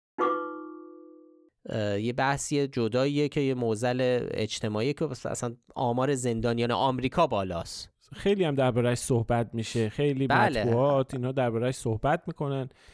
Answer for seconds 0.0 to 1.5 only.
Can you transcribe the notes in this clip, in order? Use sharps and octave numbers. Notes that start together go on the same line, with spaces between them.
D#4 F4 B4 C#6 D6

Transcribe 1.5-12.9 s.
یه بحثی جداییه که یه موزل اجتماعی که اصلا آمار زندانیان آمریکا بالاست. خیلی هم دربارهش صحبت میشه. خیلی بله. مطبوعات اینا دربارهش صحبت می‌کنن.